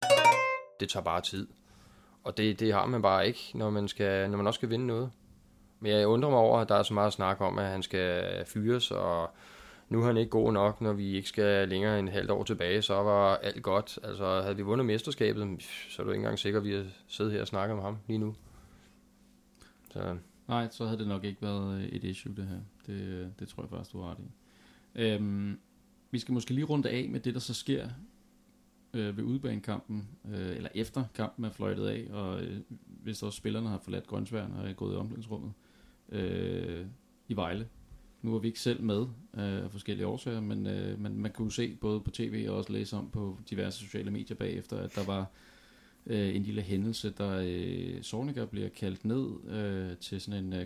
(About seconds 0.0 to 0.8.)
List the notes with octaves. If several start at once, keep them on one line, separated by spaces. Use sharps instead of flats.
F#5
C#5
D#4
A#4
C5